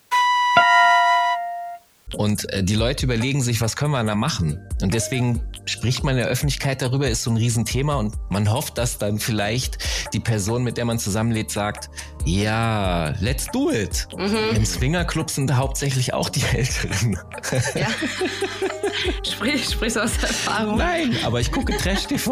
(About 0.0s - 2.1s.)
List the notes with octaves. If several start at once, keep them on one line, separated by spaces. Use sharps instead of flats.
B5
F5 A#5